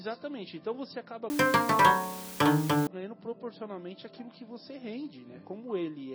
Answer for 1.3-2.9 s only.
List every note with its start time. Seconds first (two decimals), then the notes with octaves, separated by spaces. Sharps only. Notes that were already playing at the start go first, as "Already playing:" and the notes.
Already playing: D4
1.39 C4
1.54 A#3
1.69 A3
1.79 G3
1.85 F#3
2.40 D3
2.45 D#3
2.69 D3